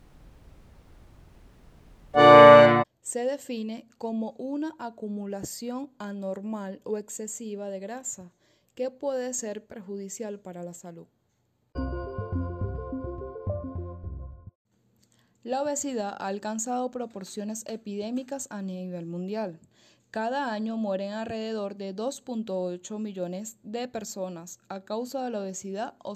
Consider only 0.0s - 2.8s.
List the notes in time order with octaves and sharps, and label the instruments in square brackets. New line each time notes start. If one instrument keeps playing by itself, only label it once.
[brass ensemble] A#2 D3 [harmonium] D5 F#5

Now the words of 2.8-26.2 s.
se define como una acumulación anormal o excesiva de grasa que puede ser perjudicial para la salud. La obesidad ha alcanzado proporciones epidémicas a nivel mundial. Cada año mueren alrededor de 2.8 millones de personas a causa de la obesidad o